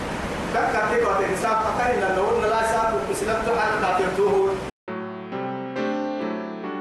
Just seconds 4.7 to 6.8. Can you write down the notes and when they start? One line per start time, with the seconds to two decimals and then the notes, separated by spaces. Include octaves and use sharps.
4.88 A2 F#3 A3
5.32 C3 G3 C4
5.76 A3 D4 G4 C5
6.19 F#3 A3 E4 G4
6.64 G3 D4 F#4